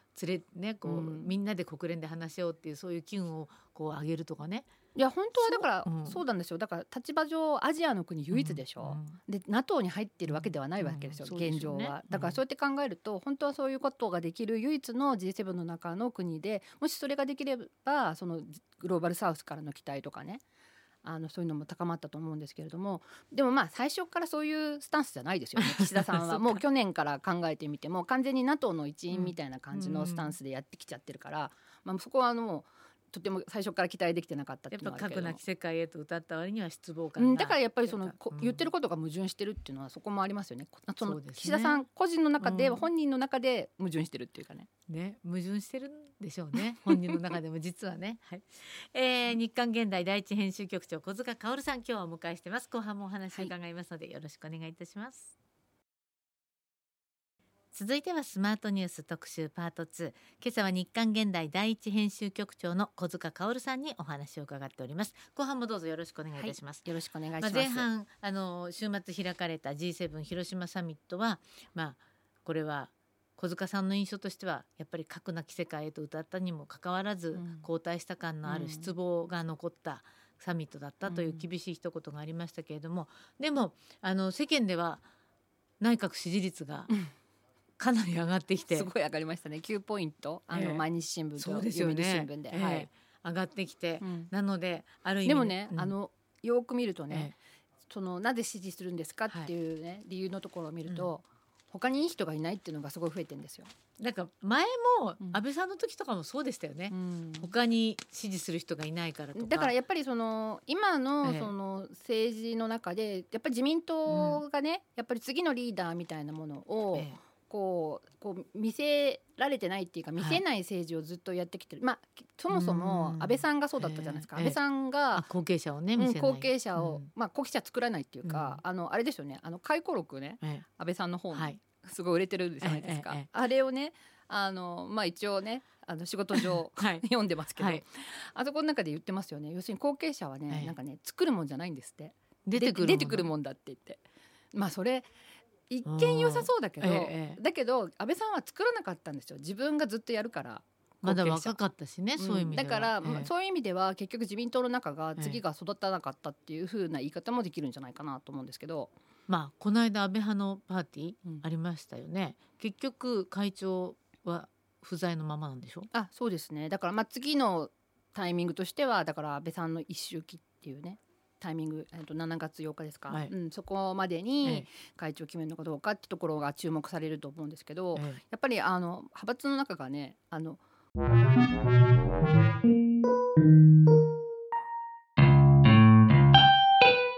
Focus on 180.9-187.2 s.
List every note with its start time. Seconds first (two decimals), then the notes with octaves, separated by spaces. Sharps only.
180.95 C#2
181.08 A#2
181.23 C3
181.36 B3
181.49 A#1
181.64 B2
181.79 B2
181.92 E1
182.03 F1
182.22 D#3
182.33 A2
182.64 A#3
183.04 B4
183.37 D#3
183.87 A#4
184.52 A#5
185.18 C#2
185.65 A2
186.10 C#2
186.34 G5
186.82 B4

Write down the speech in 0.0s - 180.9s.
連れねこう、うん、みんなで国連で話し合おうっていうそういう機運をこう上げるとかね。いや本当はだからそううん、なんですよ。だから立場上アジアの国唯一でしょ、うん、で NATO に入ってるわけではないわけですよ、現状は、だからそうやって考えると本当はそういうことができる唯一の G7 の中の国でもしそれができればその グローバルサウスからの期待とかねあのそういうのも高まったと思うんですけれどもでもまあ最初からそういうスタンスじゃないですよね。岸田さんは。もう去年から考えてみても完全に NATO の一員みたいな感じのスタンスでやってきちゃってるから、まあ、そこはあのとても最初から期待できてなかったっていうのはやっぱ核なき世界へと歌った割には失望感だからやっぱりその、うん、言ってることが矛盾してるっていうのはそこもありますよね。その、ね、岸田さん個人の中で、うん、本人の中で矛盾してるっていうかね。ね矛盾してるんでしょうね。本人の中でも実はね。はい。えー、日刊現代第一編集局長小塚薫さん今日はお迎えしてます。後半もお話伺いますので、はい、よろしくお願いいたします。続いてはスマートニュース特集パート2今 朝は日刊現代第一編集局長の小塚薫さんにお話を伺っております。後半もどうぞよろしくお願いいたします、はい、よろしくお願いします、まあ、前半あの週末開かれた G7 広島サミットは まあこれは小塚さんの印象としてはやっぱり核なき世界へと歌ったにもかかわらず、うん、後退した感のある失望が残ったサミットだったという厳しい一言がありましたけれども、うん、でもあの世間では内閣支持率が、うんかなり上がってきて。すごい上がりましたね。9ポイント。あの、毎日新聞と読売新聞で、はい、上がってきて、うん、なのである意味でもね、うん、あのよく見るとね、そのなぜ支持するんですかっていうね、はい、理由のところを見ると、うん、他にいい人がいないっていうのがすごい増えてんですよ。なんか前も安倍さんの時とかもそうでしたよね、うん、他に支持する人がいないからだからやっぱりその今のその政治の中でやっぱり自民党がね、やっぱり次のリーダーみたいなものを、ええこうこう見せられてないっていうか見せない政治をずっとやってきてる、はい、まあそもそも安倍さんがそうだったじゃないですか、安倍さんが後継者をね後継者を、うん、まあ後継者作らないっていうか、うん、あのあれですよね。あの回顧録ね、安倍さんの本、はい、すごい売れてるじゃないですか、あれをねあのまあ一応ねあの仕事上、 はい、 読んでますけど、はい、あそこの中で言ってますよね。要するに後継者はね、はい、なんかね作るもんじゃないんですって。出てくるもんだって言って。まあそれ一見良さそうだけど、ええ、だけど安倍さんは作らなかったんですよ。自分がずっとやるから。まだ若かったしね、そういう意味だから、ええ、そういう意味では結局自民党の中が次が育たなかったっていうふうな言い方もできるんじゃないかなと思うんですけど、まあこの間安倍派のパーティーありましたよね、うん、結局会長は不在のままなんでしょ？あそうですね。だからまあ次のタイミングとしてはだから安倍さんの一周忌っていうね タイミング、えー、と7月8日ですか、はい、うん、そこまでに会長を決めるのかどうかってところが注目されると思うんですけど、ええ、やっぱりあの派閥の中がねあの